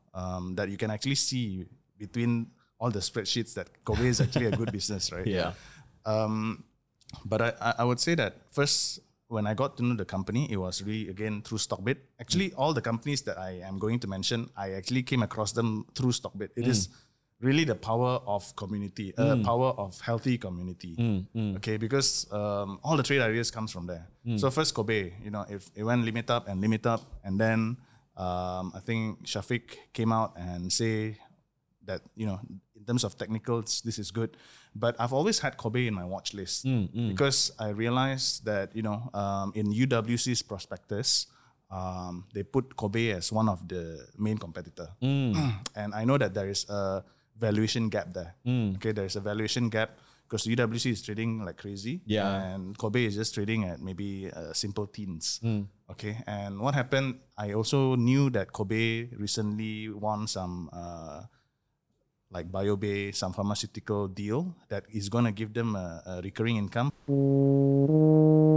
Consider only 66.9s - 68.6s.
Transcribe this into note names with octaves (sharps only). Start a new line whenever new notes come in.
C#3
D#3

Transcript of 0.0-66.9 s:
Um, that you can actually see between all the spreadsheets that Kobay is actually a good business, right? Yeah. Um, but I, I- I would say that first, when I got to know the company, it was really again through Stockbit. Actually, all the companies that I am going to mention, I actually came across them through Stockbit. It is really the power of community, uh, power of healthy community. Okay, because um, all the trade ideas comes from there. So first Kobay, you know, if it went limit up and limit up, and then um, I think Shafiq came out and say that you know in terms of technicals this is good. But i've always had Kobay in my watch list because i realized that you know um, in uwc's prospectus um, they put Kobay as one of the main competitor. And i know that there is a valuation gap there. Okay there's a valuation gap because uwc is trading like crazy. Yeah. and Kobay is just trading at maybe uh, simple teens. Okay and what happened i also knew that Kobay recently won some uh, like BioBay, some pharmaceutical deal that is going to give them a, a recurring income